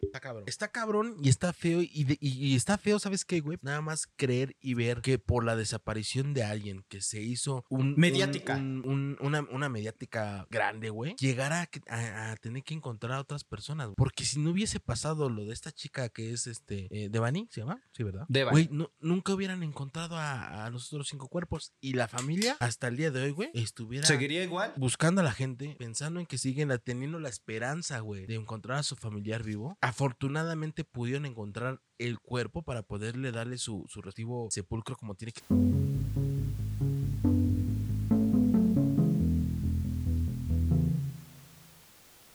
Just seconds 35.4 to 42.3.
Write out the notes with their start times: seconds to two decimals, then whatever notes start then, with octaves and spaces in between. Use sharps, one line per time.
35.50 F#2 G#3 B3
35.73 C#3
35.95 G#1
36.16 C#3
36.38 G#1
36.59 G#1
36.81 C#3
37.02 G#1
37.24 F#2 B3 D4
37.46 G#1
37.68 G#1
37.89 G#1
38.11 G#1 A3 C#4
38.33 G#1 G#3 B3
38.54 G#1 F#3 A3
38.76 C#3 A3 C#4
38.98 C#3 E3 G#3
39.20 E2
39.41 E1
39.63 E1
39.85 E1
40.06 E2
40.28 E1
40.50 E2
40.71 C#3 E3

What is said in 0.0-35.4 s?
Está cabrón. Está cabrón y está feo. Y, de- y- y está feo, ¿sabes qué, güey? Nada más creer y ver que por la desaparición de alguien que se hizo un. Mediática. un- un- una, una mediática grande, güey. Llegara a, que- a- a tener que encontrar a otras personas. Porque si no hubiese pasado lo de esta chica que es este. Eh, Devani, ¿se llama? Sí, ¿verdad? Devani. Güey, no- nunca hubieran encontrado a, a los otros cinco cuerpos. Y la familia, hasta el día de hoy, güey, estuviera ¿Seguiría igual? buscando a la gente, pensando en que siguen la- teniendo la esperanza, güey, de encontrar a su familiar vivo. Afortunadamente pudieron encontrar el cuerpo para poderle darle su, su respectivo sepulcro como tiene que